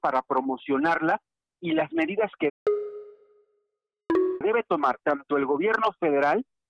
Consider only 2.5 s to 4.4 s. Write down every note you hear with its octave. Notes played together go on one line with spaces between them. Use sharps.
G#4
E4
F#4